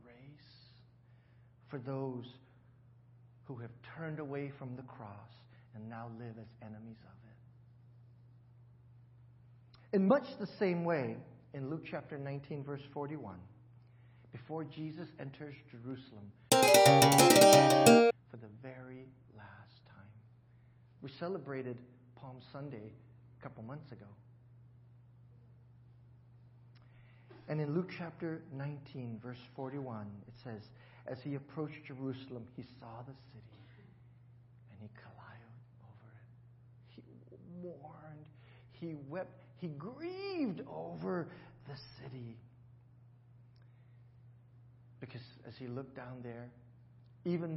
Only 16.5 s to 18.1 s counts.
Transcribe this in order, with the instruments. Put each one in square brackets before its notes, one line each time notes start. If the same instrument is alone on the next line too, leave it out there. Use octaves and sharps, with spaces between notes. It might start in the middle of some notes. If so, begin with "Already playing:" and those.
[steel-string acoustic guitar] C4 A#4
G#4
G3
G4 A#4
C#3
C#3
G4
C4 F4 G#4
D#4 G4
G3
D#4 G4
C#3
C#3
A#3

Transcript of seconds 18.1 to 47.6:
for the very last time, we celebrated Palm Sunday a couple months ago. And in Luke chapter 19, verse 41, it says, As he approached Jerusalem, he saw the city and he collided over it. He mourned, he wept, he grieved over city. Because as he looked down there, even